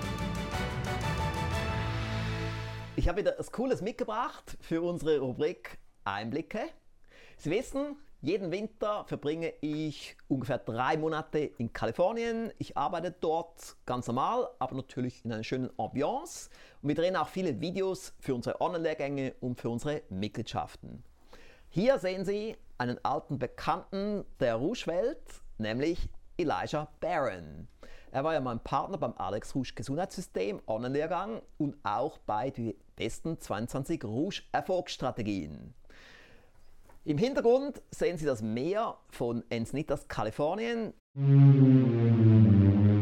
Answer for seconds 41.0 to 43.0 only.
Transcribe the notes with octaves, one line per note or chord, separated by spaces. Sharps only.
C#3
C3
A#2
A2
G2
G#2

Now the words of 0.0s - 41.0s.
Ich habe wieder etwas Cooles mitgebracht für unsere Rubrik Einblicke. Sie wissen, jeden Winter verbringe ich ungefähr drei Monate in Kalifornien. Ich arbeite dort ganz normal, aber natürlich in einer schönen Ambiance. Und wir drehen auch viele Videos für unsere Online-Lehrgänge und für unsere Mitgliedschaften. Hier sehen Sie einen alten Bekannten der Rouge-Welt, nämlich Elijah Barron. Er war ja mein Partner beim Alex Rouge Gesundheitssystem Online-Lehrgang und auch bei den besten 22 Rouge Erfolgsstrategien. Im Hintergrund sehen Sie das Meer von Encinitas, Kalifornien.